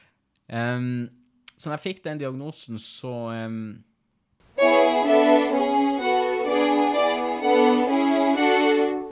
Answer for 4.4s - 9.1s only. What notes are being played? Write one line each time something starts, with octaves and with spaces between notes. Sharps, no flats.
B3 E4 G#4 C#5
B3 D4 A4 E5
C#4 G#4
B3 F#4 A4 F#5
B3 D4 G#4 D5
B3 E4 G#4 D5
B3 D4 A4 F#5
C#4 E4 G#4
D4 F#4 A4 F#5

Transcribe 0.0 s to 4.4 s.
Em, så når jeg fikk den diagnosen, så em,